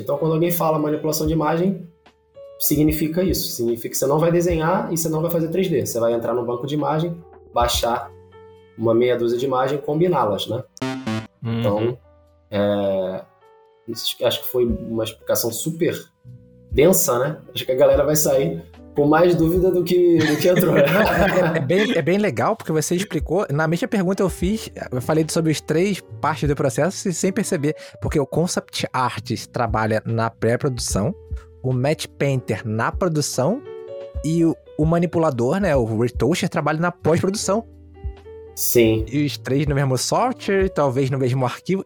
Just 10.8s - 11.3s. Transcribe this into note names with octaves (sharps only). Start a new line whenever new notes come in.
C3
A2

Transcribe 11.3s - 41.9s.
Uhum. Então, é, acho que foi uma explicação super densa, né? Acho que a galera vai sair com mais dúvida do que, do que entrou. é, bem, é bem legal, porque você explicou. Na mesma pergunta eu fiz, eu falei sobre as três partes do processo sem perceber. Porque o Concept Artist trabalha na pré-produção, o Match Painter na produção e o, o manipulador, né, o Retoucher, trabalha na pós-produção. Sim. E os três no mesmo software, talvez no mesmo arquivo.